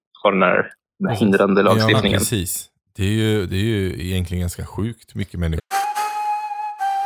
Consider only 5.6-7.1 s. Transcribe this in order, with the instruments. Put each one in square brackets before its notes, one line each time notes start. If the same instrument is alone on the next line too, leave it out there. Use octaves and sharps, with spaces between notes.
[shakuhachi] G5
G#5
G#5
G5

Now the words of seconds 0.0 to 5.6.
har den här, den här hindrande Ja, lagstiftningen. precis. Det är, ju, det är ju egentligen ganska sjukt mycket människor.